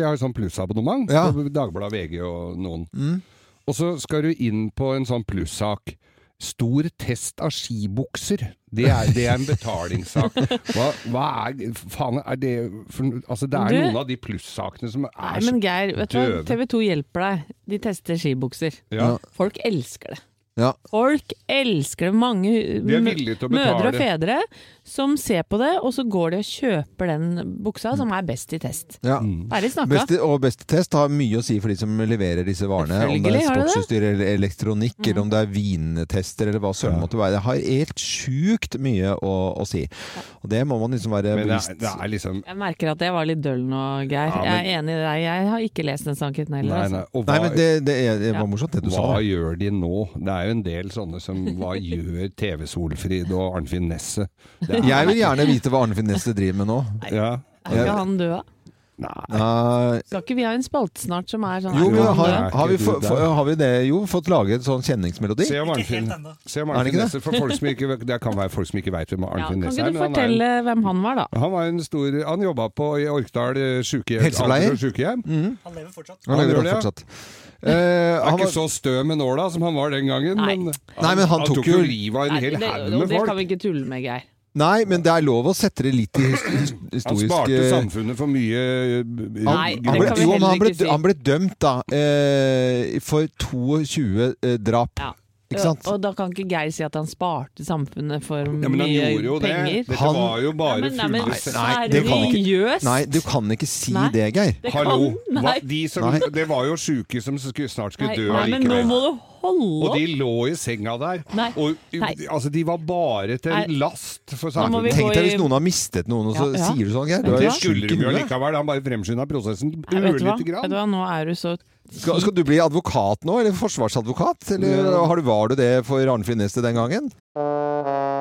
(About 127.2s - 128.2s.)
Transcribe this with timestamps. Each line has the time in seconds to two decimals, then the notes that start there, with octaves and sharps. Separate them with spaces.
127.36 D3
127.83 C#3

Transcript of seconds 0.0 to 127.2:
Jeg har jo sånn plussabonnement Ja. på Dagbladet, VG og noen. Mm. Og så skal du inn på en sånn plussak. Stor test av skibukser. Det er, det er en betalingssak. Hva, hva er Faen, er det for, Altså, det er Du- noen av de plussakene som Nei, er men Geir, vet du? TV 2 hjelper deg. De tester skibukser. ja. Folk elsker det. Ja. Folk elsker det. Mange mødre og fedre som ser på det, og så går de og kjøper den buksa som er best i test. Ja. best i og beste test har mye å si for de som leverer disse varene. Om det er sportsutstyr eller elektronikk, eller om det er vintester eller hva søren Ja. måtte være. Det har helt sjukt mye å, å si. Og det må man liksom være bevisst er, det er liksom Jeg merker at jeg var litt døll nå, Geir. Ja, men- Jeg er enig i deg. Jeg har ikke lest den saken heller. Nei, altså. nei. Og Nei, men det, det, er, det var morsomt det du hva sa. gjør de nå? Det er jo en del sånne som Hva gjør TV Solfrid og Arnfinn Nesset? Er- Jeg vil gjerne vite hva Arnfinn Nesset driver med nå. ja. Er ikke han død, da? Nei. Nei, Skal ikke vi ha en spalte snart som er sånn jo, er men har, har, vi, få- der? har vi det jo fått laget sånn kjenningsmelodi? Se om Arnfinn, helt se om Er det Arnfinn ikke For folk som ikke, det kan være folk som ikke veit hvem Ja, er kan ikke er. du fortelle han er- fortelle hvem han var, da? Han var en stor Han jobba på i Orkdal eh, sykehjem. Helsepleier? Sykehjem. Mhm. Han lever fortsatt. Han Han lever gjør det, ja. fortsatt. Eh, Er ikke var, så stø med nåla som han var den gangen, Nei. men, Nei, men han tok jo jo- livet av en hel haug med folk. det kan vi ikke tulle med, Geir. nei, men det er lov å sette det litt i his- his- Han sparte eh, samfunnet for mye eh, Nei, det kan vi heller ikke si. han ble dømt, da, eh, for 22 eh, drap. Ja. Ikke sant? Og da kan ikke Geir si at han sparte samfunnet for Ja, men han mye gjorde jo det. Dette Han- var jo bare bare men, nei, Nei, det kan ikke-? Nei, du kan ikke si Nei. det, Geir. Det Hallo! kan, Hva, de som, det var jo sjuke som skulle, snart skulle nei, dø nei, men nå må du holde Og de lå i senga der. Nei. Og Nei. altså, de var bare til Nei. last for samfunnet. Tenk deg hvis noen har mistet noen, og så Ja, ja. sier du sånn, Geir. Er Det skulle i de jo huet. likevel. Han bare fremskynda prosessen ørlite du vet du hva, nå er du så Skal, skal du bli advokat nå, eller forsvarsadvokat? Eller Ja. har du, var du det for Arnfinn Neste den gangen?